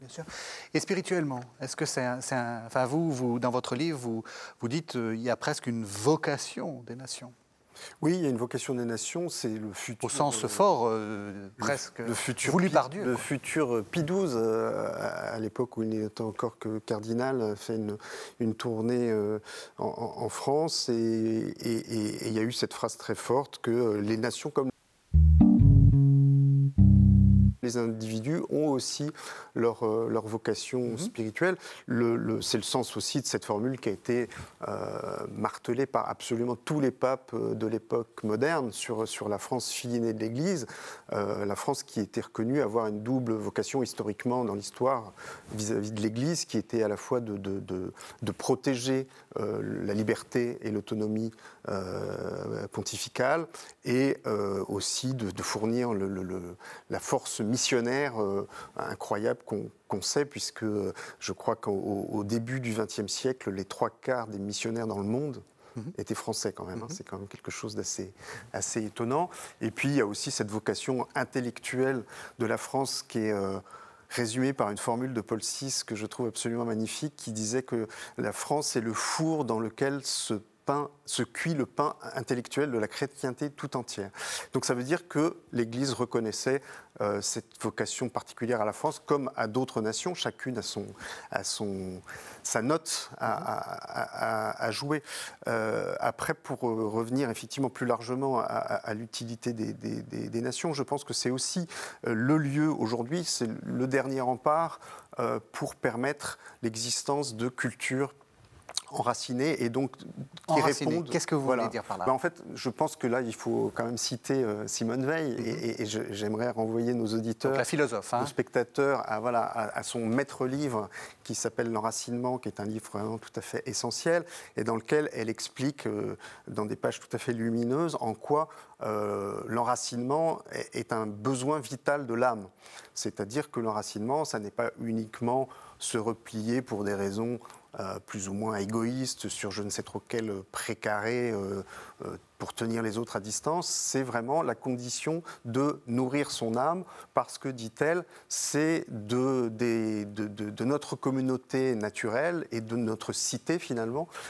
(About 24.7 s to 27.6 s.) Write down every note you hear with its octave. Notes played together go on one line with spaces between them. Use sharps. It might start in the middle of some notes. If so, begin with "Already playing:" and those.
D#2
G3 A#3 D4
G#1 F#2 C#3
C#3
C2 G2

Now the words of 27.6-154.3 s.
les individus, ont aussi leur, leur vocation mhm. spirituelle. Le, c'est le sens aussi de cette formule qui a été martelée par absolument tous les papes de l'époque moderne sur, sur la France fille aînée de l'Église euh, la France qui était reconnue avoir une double vocation historiquement dans l'histoire vis-à-vis de l'Église, qui était à la fois de, protéger euh, la liberté et l'autonomie euh, pontificale et aussi de, fournir la force missionnaire incroyable qu'on sait, puisque je crois qu'au début du XXe siècle, les trois quarts des missionnaires dans le monde. Était français quand même. Hein. Mhm. C'est quand même quelque chose d'assez assez étonnant. Et puis il y a aussi cette vocation intellectuelle de la France qui est euh, résumée par une formule de Paul VI que je trouve absolument magnifique, qui disait que la France est le four dans lequel se se cuit le pain intellectuel de la chrétienté tout entière. Donc ça veut dire que l'Église reconnaissait euh, cette vocation particulière à la France comme à d'autres nations, chacune a, son, a son, sa note à, jouer. Euh, après, pour euh, revenir effectivement plus largement à, l'utilité des, des, nations, je pense que c'est aussi le lieu aujourd'hui, c'est le dernier rempart pour permettre l'existence de cultures enracinés et donc qui répondent. Qu'est-ce que vous voulez dire par là ben, En fait, je pense que là, il faut quand même citer euh, Simone Veil et, mhm. j'aimerais renvoyer nos auditeurs, la philosophe, hein. nos spectateurs, à, voilà, à, son maître livre qui s'appelle L'enracinement, qui est un livre vraiment tout à fait essentiel et dans lequel elle explique, euh, dans des pages tout à fait lumineuses, en quoi euh, l'enracinement est, est un besoin vital de l'âme. C'est-à-dire que l'enracinement, ça n'est pas uniquement se replier pour des raisons euh, plus ou moins égoïste sur je ne sais trop quel précaré euh, euh, pour tenir les autres à distance, c'est vraiment la condition de nourrir son âme parce que, dit-elle, c'est de, notre communauté naturelle et de notre cité finalement